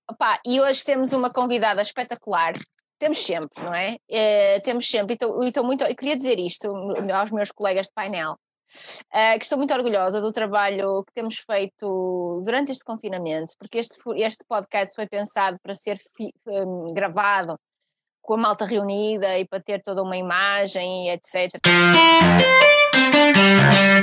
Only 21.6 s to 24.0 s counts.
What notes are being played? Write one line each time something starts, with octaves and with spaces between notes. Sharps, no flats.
F3
E4
F2
C5
D5
C4
D4
G3
C#2
G3